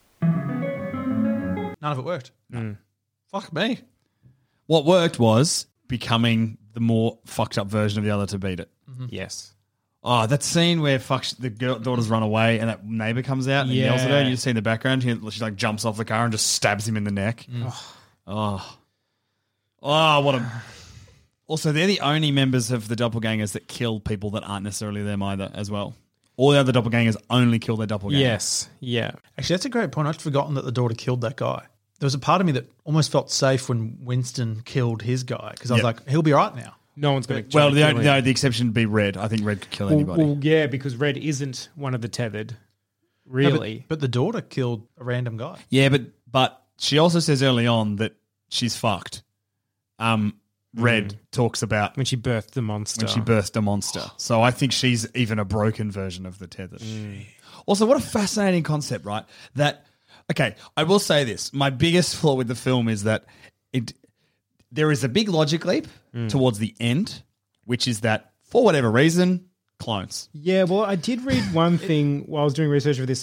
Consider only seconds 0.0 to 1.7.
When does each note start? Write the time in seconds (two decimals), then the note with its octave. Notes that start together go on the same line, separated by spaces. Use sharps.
0.22 E3
0.35 C#3
0.49 B3
0.62 C#5
0.77 G2
0.94 C4
1.10 A2
1.24 C#4
1.41 F#2
1.57 G#4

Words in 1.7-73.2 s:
None of it worked. Mm. Fuck me. what worked was becoming the more fucked up version of the other to beat it. Yes. Oh, that scene where fuck the girl, daughters run away and that neighbor comes out and yells at her. Yeah. You see in the background, he, she like jumps off the car and just stabs him in the neck. Mm. Oh, oh, what a. Also, they're the only members of the doppelgangers that kill people that aren't necessarily them either, as well. All the other doppelgangers only kill their doppelganger. Yes. Yeah. Actually, that's a great point. I'd forgotten that the daughter killed that guy. There was a part of me that almost felt safe when Winston killed his guy because I was Yep. like, he'll be right now. No one's going to. Well, the, only, no, the exception would be Red. I think Red could kill well, anybody. well, yeah, because Red isn't one of the tethered. No, but- Really. but, the daughter killed a random guy. Yeah, but but she also says early on that she's fucked. Um, Red talks about when she birthed the monster. when she birthed a monster. So I think she's even a broken version of the tethered. Also, what a fascinating concept, right? That Okay, I will say this. My biggest flaw with the film is that it there is a big logic leap Hmm. towards the end, which is that for whatever reason, clones. Yeah, well, I did read one thing while I was doing research for this.